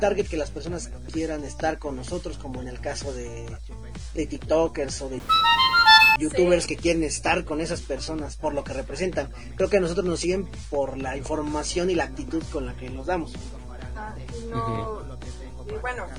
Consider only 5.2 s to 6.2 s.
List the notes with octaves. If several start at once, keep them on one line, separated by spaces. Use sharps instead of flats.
E6
A#5
C6
F6
A5
E7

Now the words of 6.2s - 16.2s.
YouTubers que quieren estar con esas personas por lo que representan. Creo que a nosotros nos siguen por la información y la actitud con la que nos damos. Ah, y no y bueno